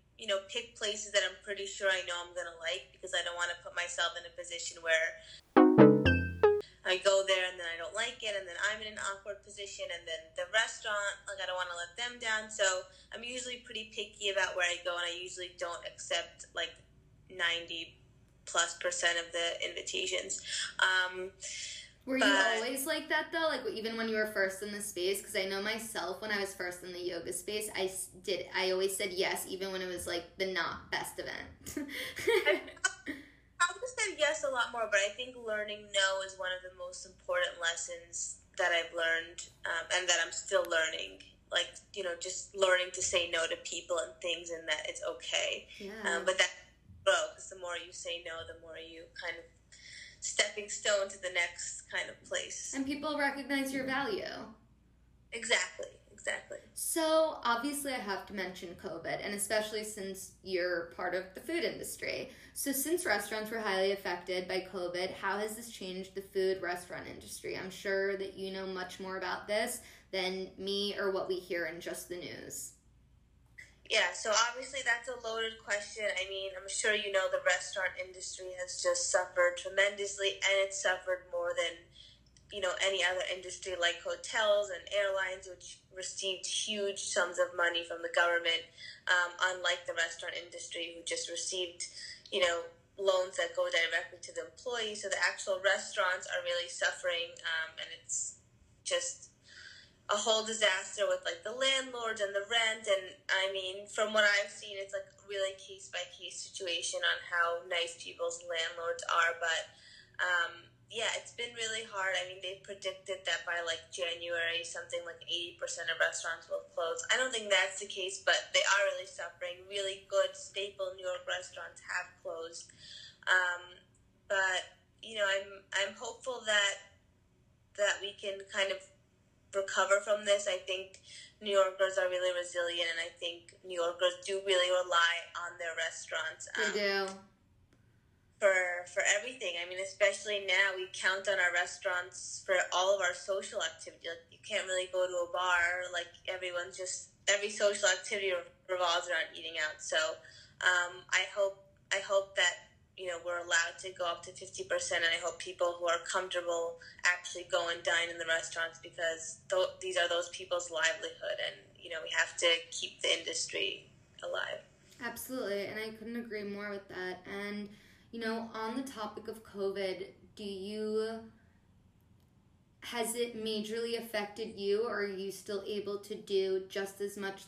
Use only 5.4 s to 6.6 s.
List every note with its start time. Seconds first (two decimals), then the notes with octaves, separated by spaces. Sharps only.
5.57 C4 D#4 F#4
5.78 C#3 G#3 D4 D#4 A4 B4
6.05 F2 G6 E7
6.43 G#4